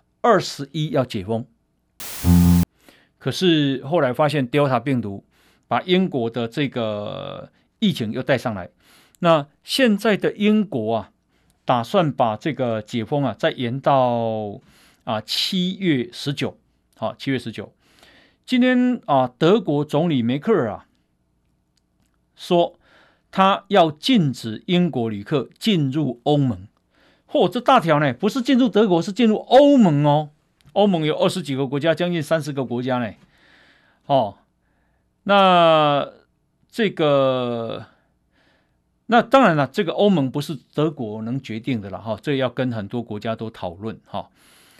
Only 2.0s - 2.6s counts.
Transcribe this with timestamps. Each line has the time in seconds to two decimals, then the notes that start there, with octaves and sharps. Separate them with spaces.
2.24 F2